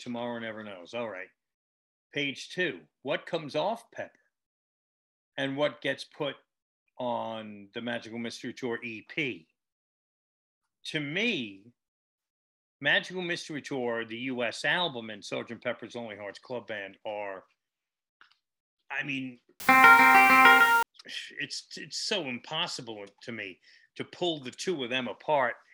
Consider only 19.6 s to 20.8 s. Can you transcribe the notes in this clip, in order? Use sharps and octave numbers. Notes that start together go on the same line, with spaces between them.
C4
A#4
C4
G4
C4
A#4
A#4